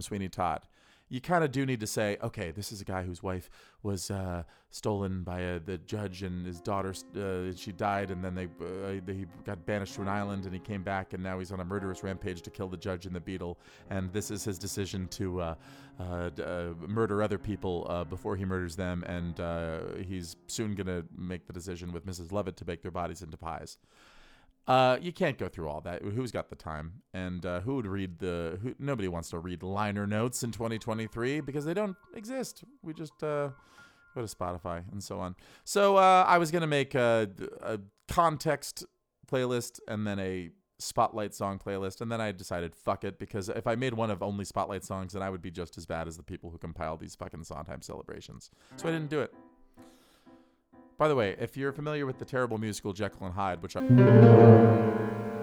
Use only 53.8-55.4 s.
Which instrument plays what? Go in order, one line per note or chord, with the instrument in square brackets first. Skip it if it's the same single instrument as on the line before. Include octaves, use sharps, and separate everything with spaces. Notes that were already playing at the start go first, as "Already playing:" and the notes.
Already playing: [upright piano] C4
[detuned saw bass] B2
[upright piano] G3
[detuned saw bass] A#2 [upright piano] G#3
[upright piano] A3
A#3
[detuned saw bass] A2
[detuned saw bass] A#2 [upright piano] A3
[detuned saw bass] A2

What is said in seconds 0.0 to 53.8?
Sweeney Todd, you kind of do need to say, okay, this is a guy whose wife was uh, stolen by a, the judge and his daughter, uh, she died, and then they, uh, they got banished to an island, and he came back, and now he's on a murderous rampage to kill the judge and the Beadle, and this is his decision to uh, uh, uh, murder other people before he murders them, and he's soon gonna make the decision with Mrs. Lovett to bake their bodies into pies. Uh, you can't go through all that. Who's got the time? And uh, who would read the? Who, nobody wants to read liner notes in 2023 because they don't exist. We just uh, go to Spotify and so on. So uh, I was gonna make a, a context playlist and then a spotlight song playlist, and then I decided fuck it because if I made one of only spotlight songs, then I would be just as bad as the people who compile these fucking Sondheim celebrations. So I didn't do it. By the way, if you're familiar with the terrible musical Jekyll and Hyde, which I